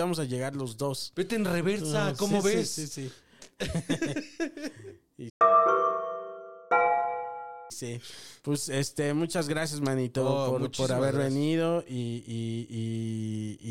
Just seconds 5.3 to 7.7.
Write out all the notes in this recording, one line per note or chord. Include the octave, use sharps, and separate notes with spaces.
A#4 E5 D6 D#6
G4 B4 C#6
B4 F5 G#5 C6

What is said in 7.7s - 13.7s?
sí. Pues este, muchas gracias, manito, Oh, por, por haber gracias. venido. Y, y, y,